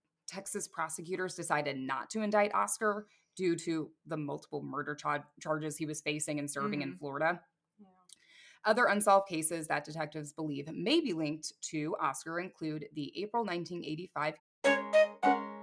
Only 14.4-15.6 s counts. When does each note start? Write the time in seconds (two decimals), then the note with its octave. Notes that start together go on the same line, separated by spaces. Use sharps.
14.64 G#3 C#4 A#4 C#5
14.93 D#5
15.23 G#3 C#4 A#4 F#5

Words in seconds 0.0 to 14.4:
Texas prosecutors decided not to indict Oscar due to the multiple murder cha- charges he was facing and serving in Mhm. Florida. Yeah. Other unsolved cases that detectives believe may be linked to Oscar include the April 1985